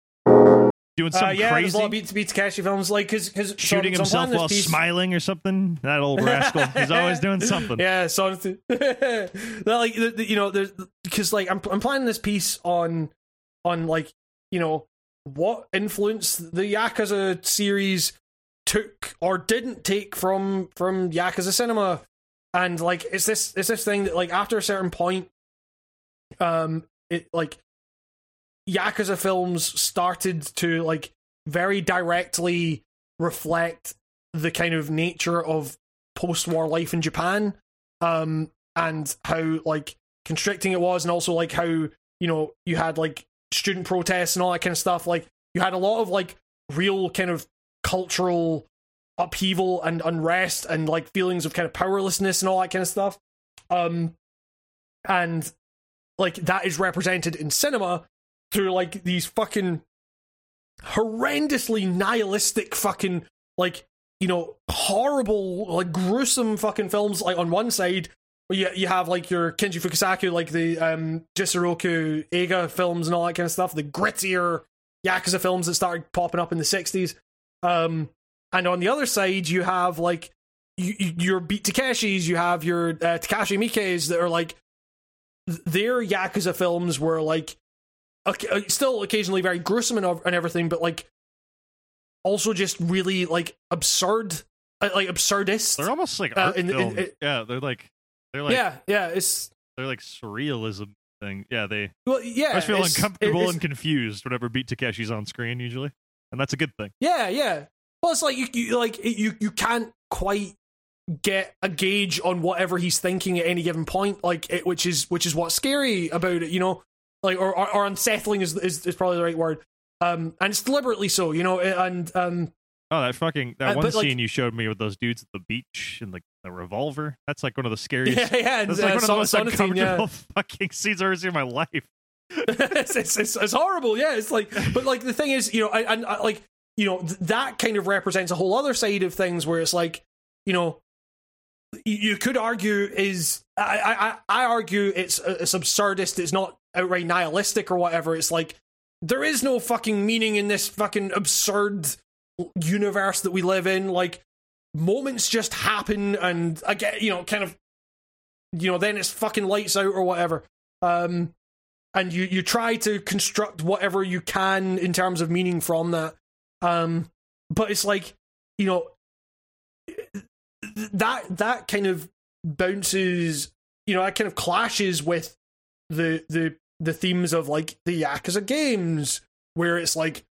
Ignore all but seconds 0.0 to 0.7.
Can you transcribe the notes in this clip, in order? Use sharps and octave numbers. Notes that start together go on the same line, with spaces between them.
F2 B2 G#3 D#4 F#4
F2